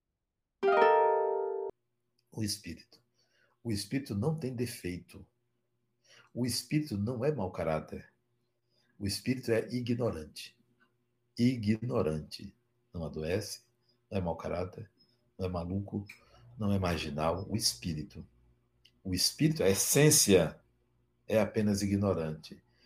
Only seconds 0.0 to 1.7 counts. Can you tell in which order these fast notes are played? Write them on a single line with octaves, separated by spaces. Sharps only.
G4 F5 D#5 A#4 A4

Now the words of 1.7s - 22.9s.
O espírito. O espírito não tem defeito. O espírito não é mau caráter. O espírito é ignorante. Ignorante. Não adoece, não é mau caráter, não é maluco, não é marginal. O espírito. O espírito, a essência, é apenas ignorante.